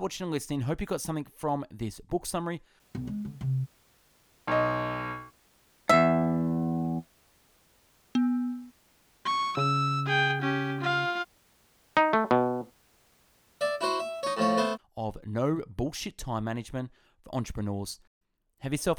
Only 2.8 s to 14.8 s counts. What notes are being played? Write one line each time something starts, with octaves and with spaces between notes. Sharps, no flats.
B1
G#3
D3
C3
B1 D#5
E2 G#2 E5
B3
C#6
C#3 E6
G#4 G5
C#4 G4
F4 F5
D#4
A3
B2
D5 E5
E4 F#4 C5
E5
D#4 C#5
A2 F3 C#5
A3 B3 C5